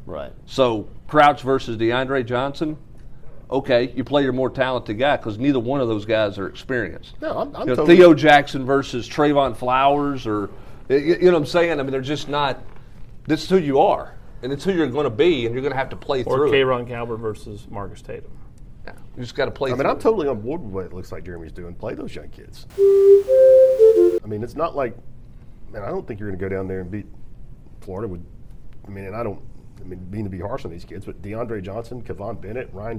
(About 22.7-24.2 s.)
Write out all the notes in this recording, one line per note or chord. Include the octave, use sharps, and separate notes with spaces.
G4
C5
A4
F4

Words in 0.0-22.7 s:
Right. So Crouch versus DeAndre Johnson, okay, you play your more talented guy because neither one of those guys are experienced. No, I'm, I'm You know, totally. Theo Jackson versus Trevon Flowers, or you, you know what I'm saying? I mean, they're just not. This is who you are, and it's who you're going to be, and you're going to have to play Or through. K. it. Calvert versus Marcus Tatum. Yeah, You just got to play. I mean, I'm it. totally on board with what it looks like Jeremy's doing. Play those young kids.